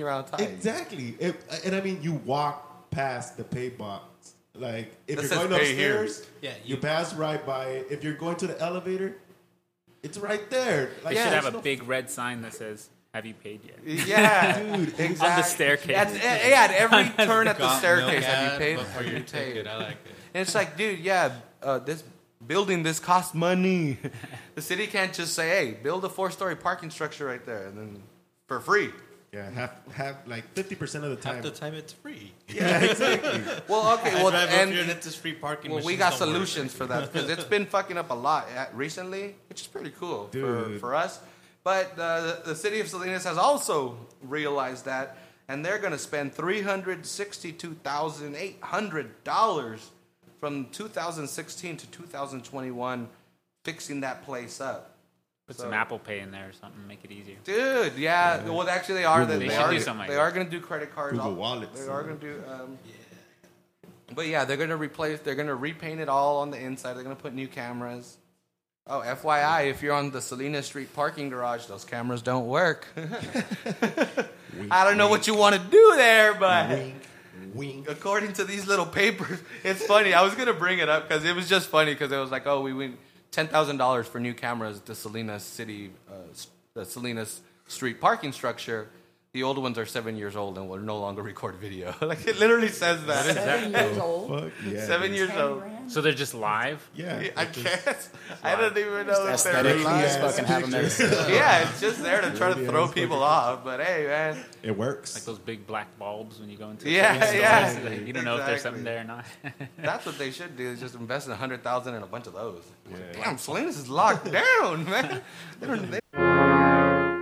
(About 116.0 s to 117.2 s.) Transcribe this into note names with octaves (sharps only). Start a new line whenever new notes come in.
F2 C#3 F4